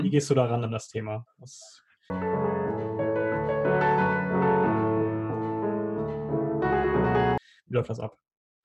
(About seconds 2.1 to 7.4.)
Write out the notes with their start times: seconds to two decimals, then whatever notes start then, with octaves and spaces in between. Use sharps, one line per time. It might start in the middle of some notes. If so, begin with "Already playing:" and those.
Already playing: F#2 B4
2.22 A4
2.33 C#3 G#3
2.44 G#4
2.66 A2 A4
2.99 E3 A3 C#5
3.16 B4
3.32 D2 A4
3.49 C#5
3.65 D3 F#3 A3 B4
3.81 A4
3.98 F#2 B4
4.30 C#3 F#3 A3
4.42 A4
4.63 A2 A4
4.97 E3 A3
5.30 A2
5.62 G#3
5.96 D2
6.29 C#3 E3 A3
6.62 C#2 F#4
6.72 G#4
6.83 F#4
6.94 B2 F#3 A3 G#4
7.04 F#4
7.15 G#4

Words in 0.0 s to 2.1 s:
wie gehst du daran an das Thema? Was,